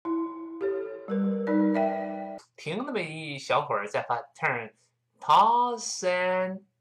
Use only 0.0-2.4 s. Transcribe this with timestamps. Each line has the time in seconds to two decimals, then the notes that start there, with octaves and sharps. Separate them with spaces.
0.05 E4
0.61 G4 A4 C#5
1.08 G3 A#4 B4
1.47 G3 D#4 A#4 D5
1.74 D5 E5 G5